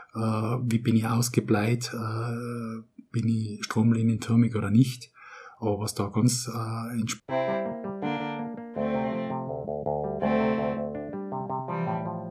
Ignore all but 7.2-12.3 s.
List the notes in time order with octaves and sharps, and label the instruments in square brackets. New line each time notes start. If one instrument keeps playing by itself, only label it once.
[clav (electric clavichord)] C3 [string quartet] C4 E4
[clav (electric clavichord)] G3
A#3
G3
[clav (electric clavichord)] D3 [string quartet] A#3 D4
[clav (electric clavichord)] D3
A#3
A#3
[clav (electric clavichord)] D2 [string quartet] A3 C4
[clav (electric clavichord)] C3
F3
C3
D2
D2
D2
G3
[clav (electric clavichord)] D2 [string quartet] A3 C4
[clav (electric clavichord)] C3
D2
D2
D4
G3
C3
C3
[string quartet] E3 G3 [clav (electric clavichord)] F3
[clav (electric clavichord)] A2
F3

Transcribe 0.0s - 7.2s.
äh, wie bin ich ausgebleit, äh, bin ich stromlinientürmig oder nicht. Aber was da ganz äh,